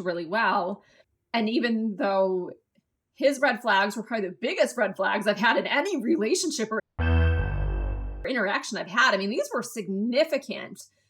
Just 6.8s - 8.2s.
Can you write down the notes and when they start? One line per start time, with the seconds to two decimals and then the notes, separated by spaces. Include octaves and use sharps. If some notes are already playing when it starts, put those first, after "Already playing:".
6.99 E2 B3 G6 E7
7.38 G1